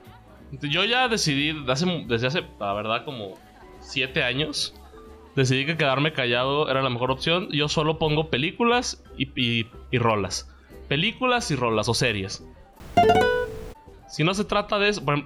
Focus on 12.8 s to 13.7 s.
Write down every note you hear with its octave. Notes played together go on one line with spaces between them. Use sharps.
F5
A4
F5
F#5
B4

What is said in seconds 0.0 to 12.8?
Yo ya decidí, desde hace, la verdad, como siete años, decidí que quedarme callado era la mejor opción. Yo solo pongo películas y, y rolas. Películas y rolas o series.